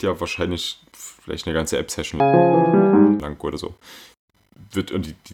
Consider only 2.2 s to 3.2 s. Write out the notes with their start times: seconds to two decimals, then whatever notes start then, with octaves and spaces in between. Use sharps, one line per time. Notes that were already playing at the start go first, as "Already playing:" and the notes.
Already playing: C#3 G#5
2.33 F3
2.53 E3
2.73 G3
2.93 G#2